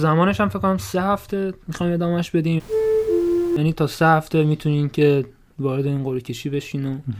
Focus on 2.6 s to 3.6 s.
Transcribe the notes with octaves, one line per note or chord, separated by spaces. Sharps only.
A4
F4